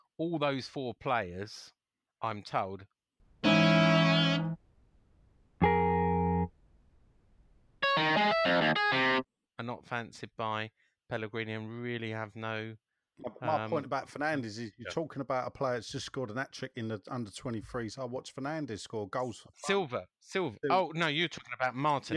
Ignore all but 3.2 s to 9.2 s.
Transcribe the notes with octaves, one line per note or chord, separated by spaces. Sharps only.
G#2 E3 C#4 E4
F2 G#4 A#4
C#5
D#3
G#3
E5
F2
D#2
G#4
C3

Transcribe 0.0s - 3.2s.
All those four players, I'm told,